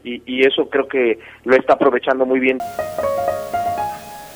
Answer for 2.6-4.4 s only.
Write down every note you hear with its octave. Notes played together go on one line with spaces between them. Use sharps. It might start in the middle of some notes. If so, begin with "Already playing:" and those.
Already playing: F5
D#5
D#5
C#5
F5
D#5
F5
F5
G#5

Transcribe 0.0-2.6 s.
y, eso creo que lo está aprovechando muy bien